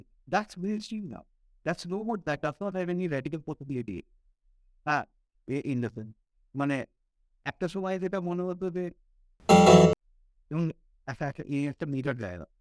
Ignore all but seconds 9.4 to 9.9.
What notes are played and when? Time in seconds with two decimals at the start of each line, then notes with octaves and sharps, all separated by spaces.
9.49 F2 F3 G3
9.67 F2 E3 F#3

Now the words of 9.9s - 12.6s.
যেমন একটা একটা এই একটা মিটার জায়গা